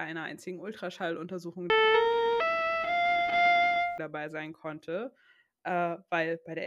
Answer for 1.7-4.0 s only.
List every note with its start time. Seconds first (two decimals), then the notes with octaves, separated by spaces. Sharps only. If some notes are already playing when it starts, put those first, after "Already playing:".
Already playing: A4
1.95 A#4
2.40 E5
2.86 F5
3.31 F5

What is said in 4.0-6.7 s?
dabei sein konnte äh, weil bei der